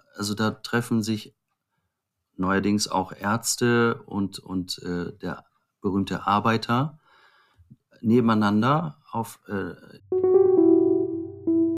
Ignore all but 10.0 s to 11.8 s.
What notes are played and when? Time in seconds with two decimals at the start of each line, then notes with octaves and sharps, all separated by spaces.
10.12 F#4
10.24 F#4
10.34 G4
10.46 F#4
10.57 E4
11.47 E4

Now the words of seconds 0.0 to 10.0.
Also da treffen sich neuerdings auch Ärzte und, und äh, der berühmte Arbeiter nebeneinander auf, äh,